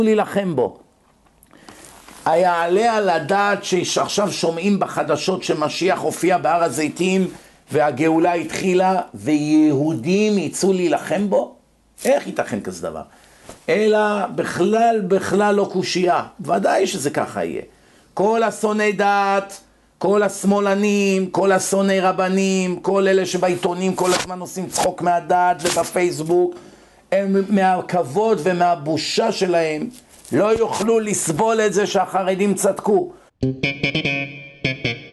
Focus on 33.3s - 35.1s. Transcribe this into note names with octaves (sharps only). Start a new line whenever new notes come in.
C3
C#3
C#3
D#3
C#3
C3
A#2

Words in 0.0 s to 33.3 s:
להילחם בו. היעלה על הדעת שעכשיו שומעים בחדשות שמשיח הופיע בהר הזיתים והגאולה התחילה ויהודים יצאו להילחם בו? איך ייתכן כזה דבר? אלא בכלל בכלל לא קושייה, ודאי שזה ככה יהיה. כל השונאי דת, כל השמאלנים, כל השונאי רבנים, כל אלה שבעיתונים כל הזמן עושים צחוק מהדת ובפייסבוק, הם מהכבוד ומהבושה שלהם לא יוכלו לסבול את זה שהחרדים צדקו.